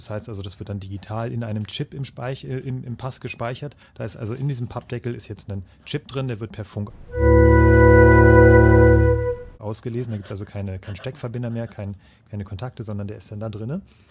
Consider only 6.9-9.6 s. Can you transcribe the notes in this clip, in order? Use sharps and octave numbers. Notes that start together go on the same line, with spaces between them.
D2 A2 B4